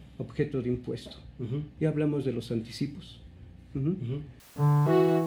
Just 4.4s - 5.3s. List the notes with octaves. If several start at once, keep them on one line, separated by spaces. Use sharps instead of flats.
D3
E3 F#4